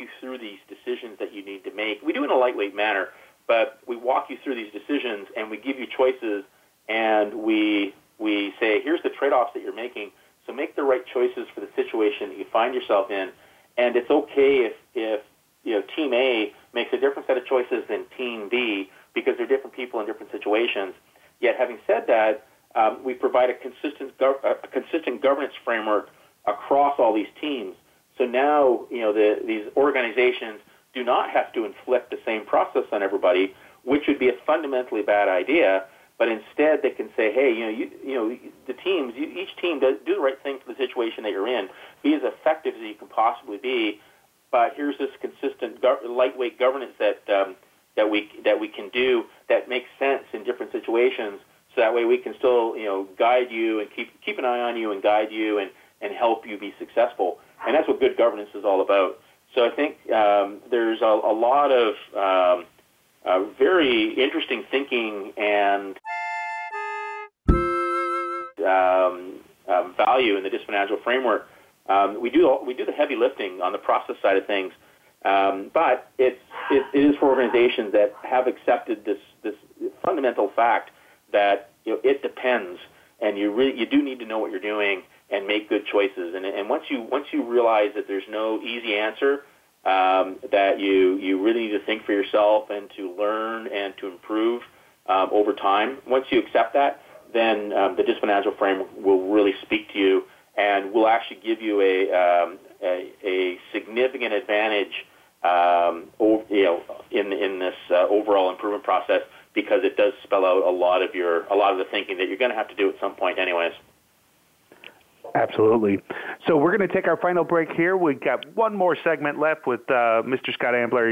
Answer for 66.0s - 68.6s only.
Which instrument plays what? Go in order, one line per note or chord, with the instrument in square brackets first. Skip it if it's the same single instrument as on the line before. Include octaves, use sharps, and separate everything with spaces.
[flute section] F5 A5
G#4 A5
[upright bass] F4 [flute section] C5 E6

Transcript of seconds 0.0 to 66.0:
you through these decisions that you need to make. We do it in a lightweight manner, but we walk you through these decisions, and we give you choices, and we we say, here's the trade-offs that you're making. So make the right choices for the situation that you find yourself in, and it's okay if if you know team A makes a different set of choices than team B because they're different people in different situations. Yet, having said that, um, we provide a consistent gov- a consistent governance framework across all these teams. So now, you know, the, these organizations do not have to inflict the same process on everybody, which would be a fundamentally bad idea. But instead, they can say, "Hey, you know, you, you know, the teams, you, each team does do the right thing for the situation that you're in. Be as effective as you can possibly be, but here's this consistent, lightweight governance that um, that we that we can do that makes sense in different situations. So that way we can still you know guide you and keep keep an eye on you and guide you and and help you be successful. And that's what good governance is all about. So I think um, there's a, a lot of um, uh, very interesting thinking and